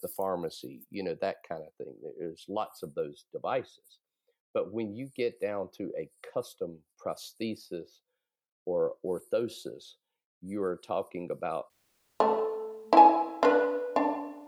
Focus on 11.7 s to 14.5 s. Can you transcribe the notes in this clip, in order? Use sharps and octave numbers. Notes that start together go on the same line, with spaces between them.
A3
E4 G#5
D4 B4
D4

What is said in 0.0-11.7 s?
the pharmacy, you know, that kind of thing. There's lots of those devices. But when you get down to a custom prosthesis or orthosis, you are talking about